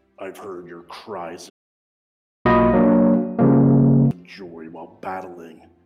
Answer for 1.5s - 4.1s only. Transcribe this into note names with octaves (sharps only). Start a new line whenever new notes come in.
B1 A#3 F4 F#4 D#5 B5
F#3 A#3 D4
C#3 F3 G3 A#3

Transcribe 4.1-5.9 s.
of joy while battling.